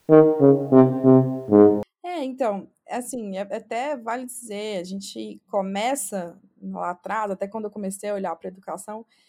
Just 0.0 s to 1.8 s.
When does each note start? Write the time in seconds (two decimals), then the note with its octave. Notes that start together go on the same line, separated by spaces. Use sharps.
0.10 D#3
0.41 C#3
0.72 C3
1.04 C3
1.51 G#2